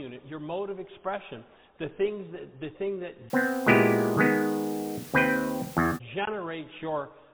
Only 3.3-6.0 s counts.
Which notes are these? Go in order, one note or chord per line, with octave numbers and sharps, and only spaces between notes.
B3 C4
A#2 G#3 B3 E4 G4
D#3 G#3 B3
D#2 C4 B4 G5
E2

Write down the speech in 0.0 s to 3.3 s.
unit, your mode of expression, the, things that, the thing that